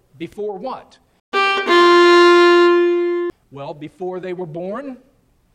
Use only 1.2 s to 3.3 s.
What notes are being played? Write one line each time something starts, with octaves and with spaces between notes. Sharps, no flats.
G4
F4